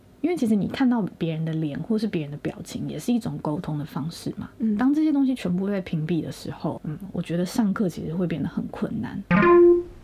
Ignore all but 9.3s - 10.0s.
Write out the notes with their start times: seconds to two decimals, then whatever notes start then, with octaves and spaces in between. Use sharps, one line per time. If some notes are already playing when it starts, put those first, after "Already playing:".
9.31 F3
9.37 G#3
9.42 F4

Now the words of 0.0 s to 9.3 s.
因为其实你看到别人的脸或是别人的表情，也是一种沟通的方式嘛。嗯，当这些东西全部被屏蔽的时候，嗯，我觉得上课其实会变得很困难。